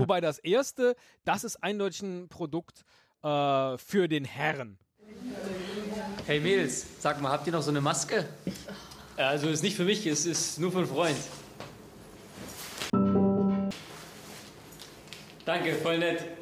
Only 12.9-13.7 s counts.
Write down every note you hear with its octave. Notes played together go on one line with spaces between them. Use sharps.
G2 E6
G3
G3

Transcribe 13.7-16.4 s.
Danke, voll nett.